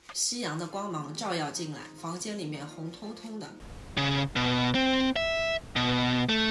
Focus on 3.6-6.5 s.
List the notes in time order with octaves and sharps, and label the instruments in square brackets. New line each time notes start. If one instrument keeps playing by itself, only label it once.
[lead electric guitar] C#3
B2
C4
E5
B2
A3